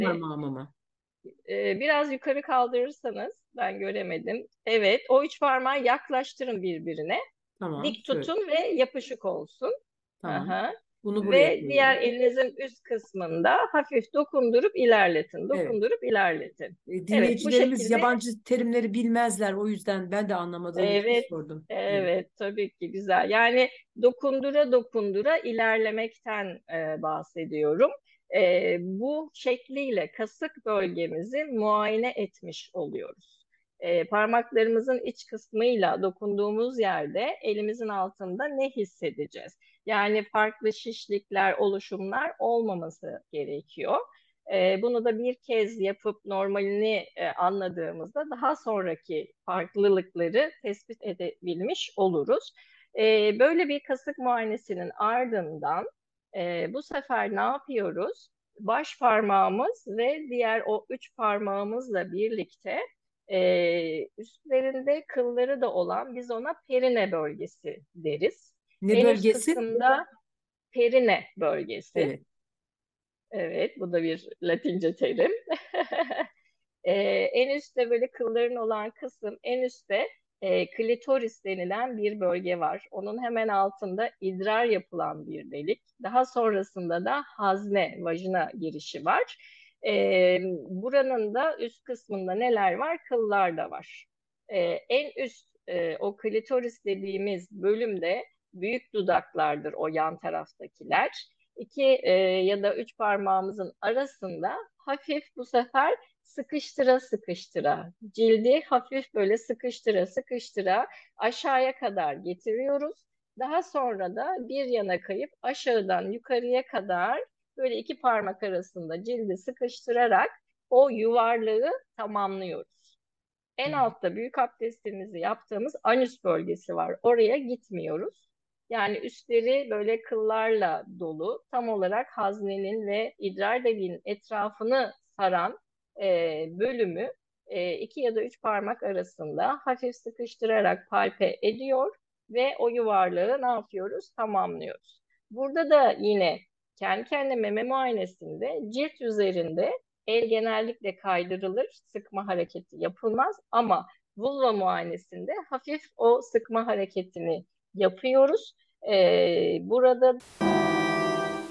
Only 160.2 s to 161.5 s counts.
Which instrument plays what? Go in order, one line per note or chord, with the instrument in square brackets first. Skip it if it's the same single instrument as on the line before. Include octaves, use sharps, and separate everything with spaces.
[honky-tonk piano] G#1 F#4 [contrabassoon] E3 [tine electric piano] E4 [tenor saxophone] G4